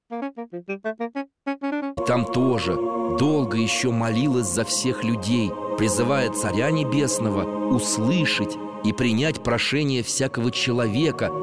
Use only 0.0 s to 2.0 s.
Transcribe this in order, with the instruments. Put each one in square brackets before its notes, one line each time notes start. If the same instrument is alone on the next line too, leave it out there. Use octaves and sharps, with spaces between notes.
[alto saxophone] A#3
C#4
A#3
F3
G3
A3
A#3
C#4
C#4
C#4
D4
C#4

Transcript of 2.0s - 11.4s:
И там тоже. Долго еще молилась за всех людей Призывая Царя Небесного услышать и принять прошение всякого человека